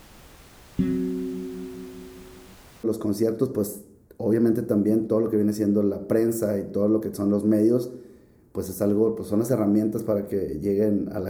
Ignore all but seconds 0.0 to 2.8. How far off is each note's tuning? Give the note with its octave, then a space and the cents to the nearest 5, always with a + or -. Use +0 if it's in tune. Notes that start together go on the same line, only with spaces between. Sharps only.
F#3 +0 C4 +0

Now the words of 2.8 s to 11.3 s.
los conciertos, pues obviamente también todo lo que viene siendo la prensa y todo lo que son los medios, pues es algo, pues son las herramientas para que lleguen a la